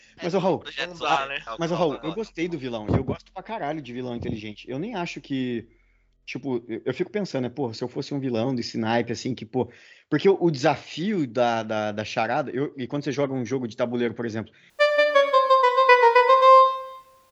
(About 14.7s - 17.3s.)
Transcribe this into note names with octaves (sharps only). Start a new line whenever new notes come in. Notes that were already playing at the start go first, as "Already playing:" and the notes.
D5
D5
C#5
C5
C5
B4
C5
B4
A#4
B4
C5
C5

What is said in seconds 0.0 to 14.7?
Mas, o Raul, né? mas, o Raul, eu gostei do vilão. Eu gosto pra caralho de vilão inteligente. Eu nem acho que Tipo, eu fico pensando, né, pô, se eu fosse um vilão desse naipe, assim, que, pô. Porque o, o desafio da, da, da charada, eu, e quando você joga um jogo de tabuleiro, por exemplo,